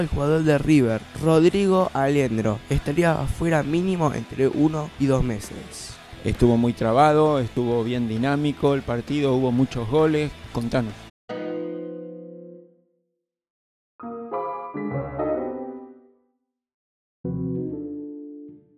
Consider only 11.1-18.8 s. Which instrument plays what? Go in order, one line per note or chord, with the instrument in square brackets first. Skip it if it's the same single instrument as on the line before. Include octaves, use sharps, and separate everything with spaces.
[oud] F3 B3 D#4
[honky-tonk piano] A#3 D#6
G#4 C5 F5 B5 D6
D3 G#3 B6
C#2 C#4
D4 D#4 F#4 A4 D#5
B3 C4 G4
[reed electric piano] D#2 C3 F3 C4 F#4 B4
D#4
D4 F4 A4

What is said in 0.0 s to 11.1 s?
el jugador de River, Rodrigo Aliendro. Estaría afuera mínimo entre uno y dos meses. Estuvo muy trabado, estuvo bien dinámico el partido, hubo muchos goles. Contanos.